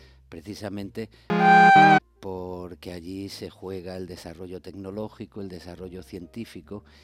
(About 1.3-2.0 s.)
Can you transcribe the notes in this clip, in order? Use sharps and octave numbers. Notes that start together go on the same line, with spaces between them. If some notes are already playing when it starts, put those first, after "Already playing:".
Already playing: F3 G#3
G5
D#3 G3